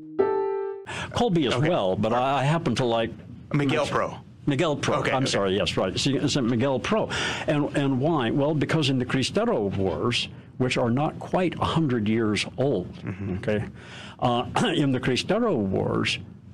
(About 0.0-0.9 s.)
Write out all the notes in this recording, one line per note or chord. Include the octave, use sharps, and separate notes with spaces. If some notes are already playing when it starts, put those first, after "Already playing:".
Already playing: D#3
G4 A4